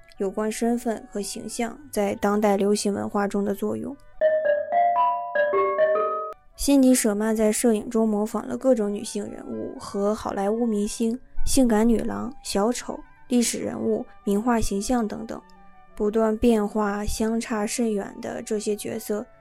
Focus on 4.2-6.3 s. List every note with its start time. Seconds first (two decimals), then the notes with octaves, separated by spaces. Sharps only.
4.21 D#5
4.45 D5
4.72 F5
4.96 B5
5.35 D5
5.53 G4
5.78 D#5
5.95 A4